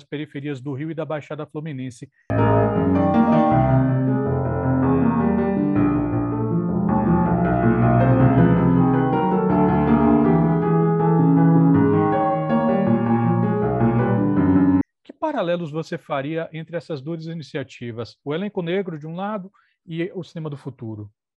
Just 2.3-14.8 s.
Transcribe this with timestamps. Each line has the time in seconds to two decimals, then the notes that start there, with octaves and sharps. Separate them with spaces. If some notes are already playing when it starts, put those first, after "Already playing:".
Already playing: A1
2.38 G#3 A#4
2.58 G#3
2.76 F#2
2.95 D#3 D5
3.14 A#3
3.27 D#5
3.32 D#3 D5
3.51 C2
3.70 C3
3.89 C3
4.07 G#3
4.26 F1
4.45 F1
4.63 C3
4.82 E2
5.01 A#3
5.20 G3
5.38 G3
5.56 D3
5.75 A#1
5.95 A#1
6.12 A#1
6.32 A3
6.51 F3
6.69 E1
6.88 D#2
7.06 F3
7.26 B1
7.45 B1
7.63 A#2
7.82 B1
8.00 C3 C5
8.20 C#2
8.37 F3 B4
8.56 C3
8.75 D#3 G#4
8.93 D#3 B4
9.12 F#3 A#4
9.31 F#3 A4
9.49 D2 A4
9.69 D2
9.87 A#3 G#4
10.06 D2
10.24 E3 G4
10.43 G#3
10.62 E3 G#4
10.81 G#3
10.99 E3 A4
11.19 C#3
11.36 E3 B4
11.55 C#3
11.74 G#2
11.93 D#3
12.12 D#3 C#5
12.31 D#3
12.49 A#3 C#5
12.68 G3
12.86 A#2
13.06 A#2
13.24 F3
13.43 G#3
13.62 B1
13.80 A#2
13.99 G3 B4
14.18 D3
14.37 F#2
14.56 F#2